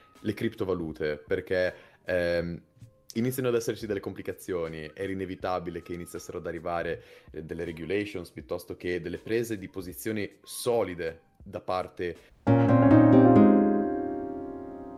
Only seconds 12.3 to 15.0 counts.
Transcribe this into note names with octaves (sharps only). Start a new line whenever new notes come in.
A#2 C#4
A#2 C4
C#4
A#2 D#4
C4 G4
F4
G#3 D#4